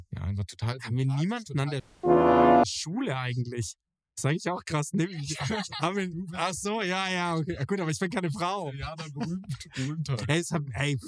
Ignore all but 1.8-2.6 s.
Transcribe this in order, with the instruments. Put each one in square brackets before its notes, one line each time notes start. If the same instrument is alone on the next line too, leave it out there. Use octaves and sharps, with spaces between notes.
[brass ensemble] E2 C#3 E3 D4 F4